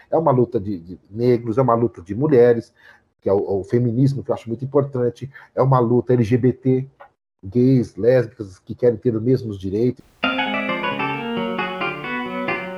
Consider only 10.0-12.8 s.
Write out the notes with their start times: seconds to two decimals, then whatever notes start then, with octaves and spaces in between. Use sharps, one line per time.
10.24 C4 D#5 F5
10.38 F#5 G#5
10.46 G#3
10.54 D5 E5
10.69 F3 C5 D5
10.83 B4 C#5
10.91 C#3
10.99 G4 A4
11.14 A#3
11.37 F#3
11.58 F#3 F#4 G#4
11.80 D3 F4 G4
12.04 B3 F#4
12.26 F#3
12.48 F#3 F4 G4